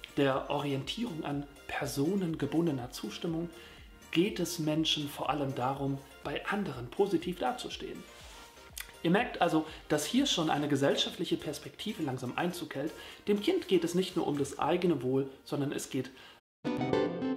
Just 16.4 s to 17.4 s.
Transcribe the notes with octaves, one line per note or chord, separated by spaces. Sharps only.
A#3 B3 D4 E4 F#4 B4
D2 C3 D#4 F#5
D4 F#4 G4 A4 B4 C5
F3
C4 A4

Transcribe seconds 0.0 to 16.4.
der Orientierung an personengebundener Zustimmung, geht es Menschen vor allem darum, bei anderen positiv dazustehen. Ihr merkt also, dass hier schon eine gesellschaftliche Perspektive langsam Einzug hält. Dem Kind geht es nicht nur um das eigene Wohl, sondern es geht